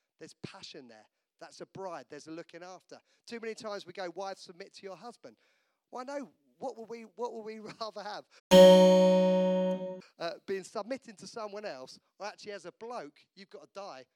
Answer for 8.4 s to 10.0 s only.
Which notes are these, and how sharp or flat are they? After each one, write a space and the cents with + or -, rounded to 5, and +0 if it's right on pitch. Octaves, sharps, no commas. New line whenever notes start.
F#3 +0 D#4 +0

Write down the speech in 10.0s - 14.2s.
Uh, being submitting to someone else, or actually, as a bloke, you've got to die